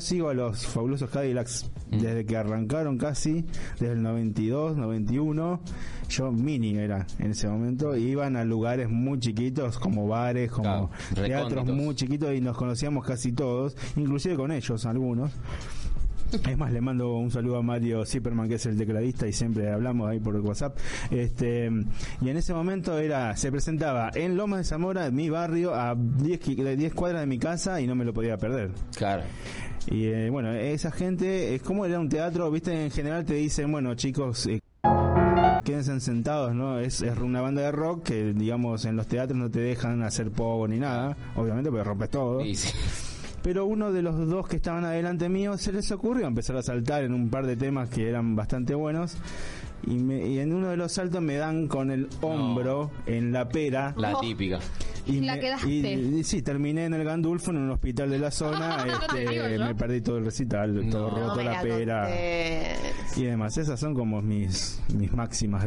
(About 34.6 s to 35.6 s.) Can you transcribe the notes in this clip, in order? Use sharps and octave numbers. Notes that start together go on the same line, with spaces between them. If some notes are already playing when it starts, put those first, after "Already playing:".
F1 F2 C#3 G#5
B1 A#2
F5
F#5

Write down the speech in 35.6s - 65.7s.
quédense sentados, ¿no? Es, es una banda de rock que, digamos, en los teatros no te dejan hacer pogo ni nada, obviamente, porque rompes todo. Sí, sí. Pero uno de los dos que estaban adelante mío se les ocurrió empezar a saltar en un par de temas que eran bastante buenos. Y, me- y en uno de los saltos me dan con el hombro en la pera. La típica. Y, La me- quedaste. y- y sí, terminé en el Gandulfo, en un hospital de la zona. Este, digo me perdí todo el recital, todo No. roto me la pera contés. y demás. Esas son como mis, mis máximas